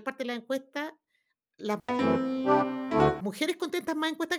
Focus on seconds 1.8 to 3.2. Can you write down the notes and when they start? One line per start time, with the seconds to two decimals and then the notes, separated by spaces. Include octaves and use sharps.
1.88 B3
1.99 F#2 E3 A3 C4
2.46 C3 G3 D4 G4
2.91 D2 D3 A3 E4
3.00 F#4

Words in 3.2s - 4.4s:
mujeres contestan más encuestas